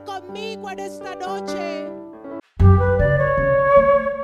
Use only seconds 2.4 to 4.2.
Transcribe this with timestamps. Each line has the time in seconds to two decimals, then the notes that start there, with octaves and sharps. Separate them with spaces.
2.60 F#2 G4
2.79 B4
2.98 C#3 D5
3.18 C#5
3.37 C#3
3.76 A3